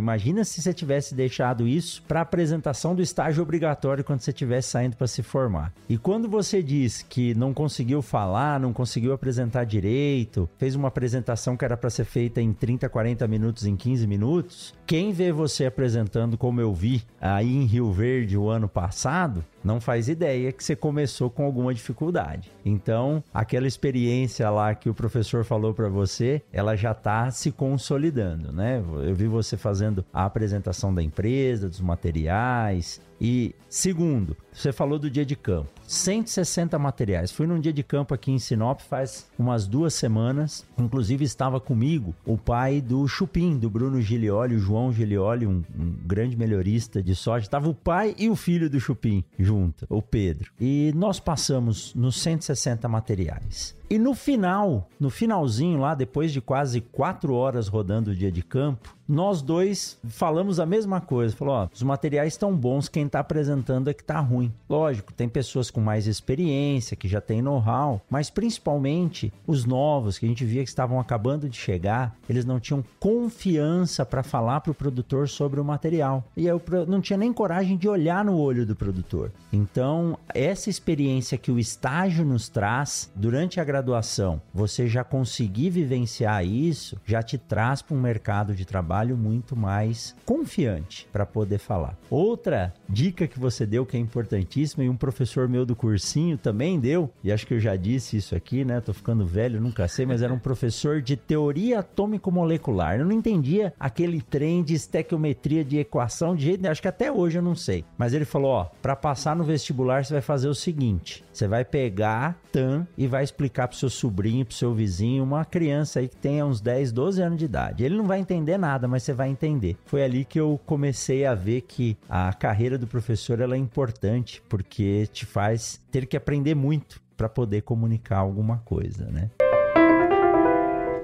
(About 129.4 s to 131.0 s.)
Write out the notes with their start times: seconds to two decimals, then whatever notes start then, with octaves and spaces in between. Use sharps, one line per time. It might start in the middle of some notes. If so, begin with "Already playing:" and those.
Already playing: C5 D5
129.53 D5
129.76 E4
129.89 E4
130.00 F4
130.11 G4
130.22 F4
130.34 E4
130.45 B4
130.87 B4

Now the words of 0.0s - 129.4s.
Imagina se você tivesse deixado isso para apresentação do estágio obrigatório quando você estivesse saindo para se formar. E quando você diz que não conseguiu falar, não conseguiu apresentar direito, fez uma apresentação apresentação que era para ser feita em 30, 40 minutos, em 15 minutos, quem vê você apresentando como eu vi aí em Rio Verde o ano passado, não faz ideia que você começou com alguma dificuldade. Então, aquela experiência lá que o professor falou para você, ela já está se consolidando, né? Eu vi você fazendo a apresentação da empresa, dos materiais. E segundo, você falou do dia de campo. 160 materiais. Fui num dia de campo aqui em Sinop faz umas duas semanas. Inclusive estava comigo o pai do Chupim, do Bruno Gilioli, o João Gilioli, um, um grande melhorista de soja. Estava o pai e o filho do Chupim junto, o Pedro. E nós passamos nos 160 materiais. E no final, no finalzinho lá, depois de quase quatro horas rodando o dia de campo, nós dois falamos a mesma coisa. Falou, ó, os materiais estão bons, quem está apresentando é que tá ruim. Lógico, tem pessoas com mais experiência, que já tem know-how, mas principalmente os novos, que a gente via que estavam acabando de chegar, eles não tinham confiança para falar para o produtor sobre o material. E eu não tinha nem coragem de olhar no olho do produtor. Então, essa experiência que o estágio nos traz durante a graduação, você já conseguir vivenciar isso, já te traz para um mercado de trabalho muito mais confiante para poder falar. Outra dica que você deu que é importantíssima e um professor meu do cursinho também deu, e acho que eu já disse isso aqui, né? Tô ficando velho, nunca sei, mas era um professor de teoria atômico-molecular. Eu não entendia aquele trem de estequiometria de equação de jeito, acho que até hoje eu não sei. Mas ele falou, ó, para passar no vestibular você vai fazer o seguinte, você vai pegar TAM e vai explicar pro seu sobrinho, pro seu vizinho, uma criança aí que tenha uns 10, 12 anos de idade. Ele não vai entender nada, mas você vai entender. Foi ali que eu comecei a ver que a carreira do professor ela é importante, porque te faz ter que aprender muito para poder comunicar alguma coisa, né?